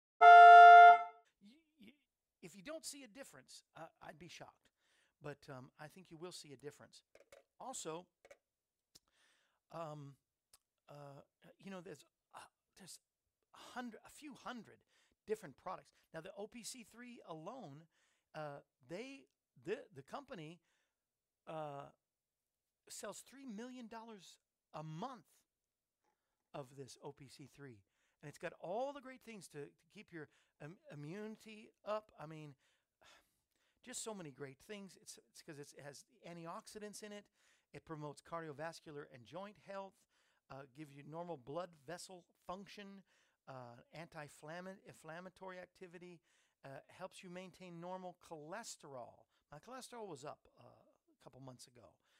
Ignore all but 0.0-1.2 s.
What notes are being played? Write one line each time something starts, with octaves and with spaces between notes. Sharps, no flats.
A4 F5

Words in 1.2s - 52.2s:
You, you, if you don't see a difference, uh, I'd be shocked. But um, I think you will see a difference. Also, um, uh, you know, there's uh, there's a hundred, a few hundred different products. Now, the OPC3 alone, uh, they the the company uh, sells three million dollars a month of this OPC3, and it's got all the great things to, to keep your um, immunity up. I mean, just so many great things. It's because it has antioxidants in it. It promotes cardiovascular and joint health. Uh, gives you normal blood vessel function, uh, anti-inflammatory activity, uh, helps you maintain normal cholesterol. My cholesterol was up uh, a couple months ago,